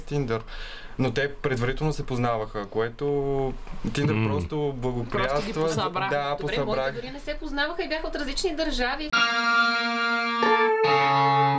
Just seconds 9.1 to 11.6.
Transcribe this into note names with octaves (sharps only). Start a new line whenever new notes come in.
A#3 F6
A4
C#3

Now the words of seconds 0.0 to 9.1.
Тиндър. Но те предварително се познаваха, което Тиндър М. просто благоприятства. Просто ги посъбра. Да, Добре, посъбра. моите дори не се познаваха и бяха от различни държави.